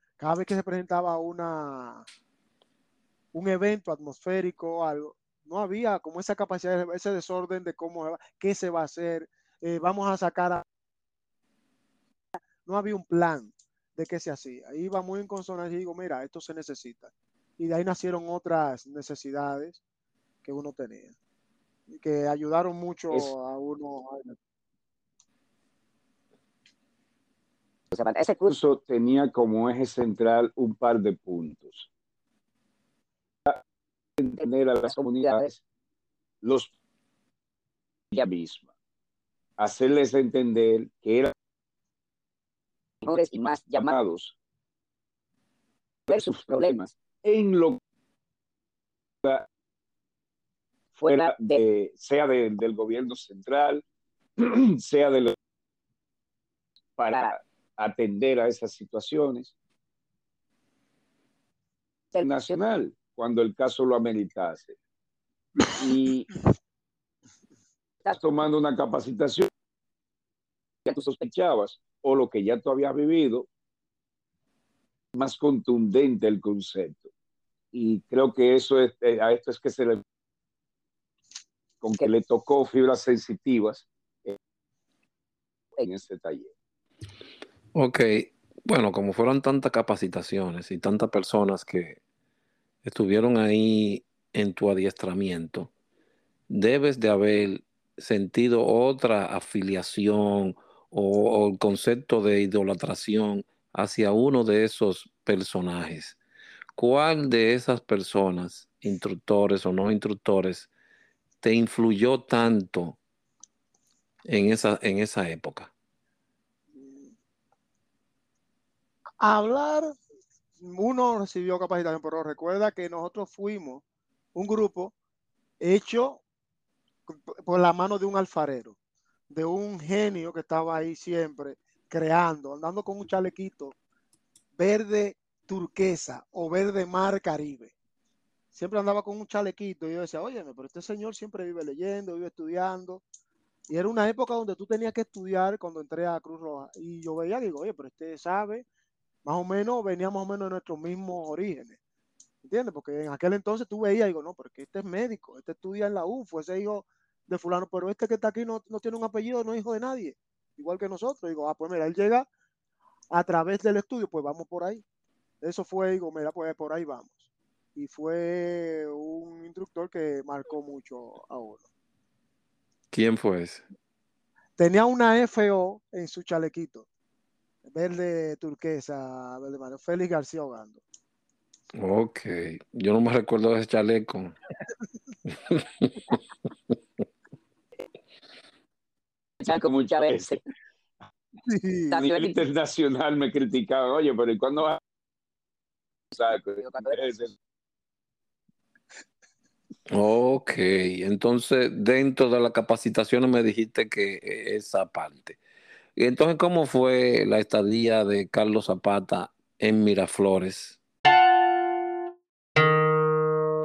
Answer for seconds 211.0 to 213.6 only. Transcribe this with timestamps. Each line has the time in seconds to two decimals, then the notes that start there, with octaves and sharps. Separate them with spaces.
211.05 F4 F#5 A5
212.56 D#3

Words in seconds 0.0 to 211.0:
cada vez que se presentaba una un evento atmosférico algo, no había como esa capacidad, ese desorden de cómo, qué se va a hacer, eh, vamos a sacar a... No había un plan de qué se hacía. Iba muy en consonancia y digo, mira, esto se necesita. Y de ahí nacieron otras necesidades que uno tenía. Y que ayudaron mucho a uno. Ese curso tenía como eje central un par de puntos. Entender a las comunidades los ella misma. Hacerles entender que eran mejores y más llamados. ver sus problemas. en lo fuera de sea del gobierno central sea de los para atender a esas situaciones nacional cuando el caso lo ameritase y estás tomando una capacitación que tú sospechabas o lo que ya tú habías vivido más contundente el concepto. Y creo que eso es, eh, a esto es que se le con que le tocó fibras sensitivas eh, en ese taller. Ok, bueno, como fueron tantas capacitaciones y tantas personas que estuvieron ahí en tu adiestramiento, debes de haber sentido otra afiliación o, el concepto de idolatración hacia uno de esos personajes. ¿Cuál de esas personas, instructores o no instructores, te influyó tanto en esa, en esa época? Hablar, uno recibió capacitación, pero recuerda que nosotros fuimos un grupo hecho por la mano de un alfarero, de un genio que estaba ahí siempre creando, andando con un chalequito verde turquesa o verde mar Caribe. Siempre andaba con un chalequito y yo decía, oye, pero este señor siempre vive leyendo, vive estudiando. Y era una época donde tú tenías que estudiar cuando entré a Cruz Roja. Y yo veía, digo, oye, pero este sabe, más o menos, venía más o menos de nuestros mismos orígenes. ¿Entiendes? Porque en aquel entonces tú veías, digo, no, porque este es médico, este estudia en la UFO, ese hijo de fulano, pero este que está aquí no, no tiene un apellido, no es hijo de nadie, igual que nosotros. Digo, ah, pues mira, él llega a través del estudio, pues vamos por ahí. Eso fue, digo, mira, pues por ahí vamos. Y fue un instructor que marcó mucho a uno. ¿Quién fue ese? Tenía una FO en su chalequito, verde turquesa, verde marino, Félix García Ogando. Ok, yo no me recuerdo de ese chaleco. muchas veces. A nivel internacional me criticaban, oye, pero ¿y cuándo va? Ok, entonces dentro de la capacitación me dijiste que esa parte. Y entonces, ¿cómo fue la estadía de Carlos Zapata en Miraflores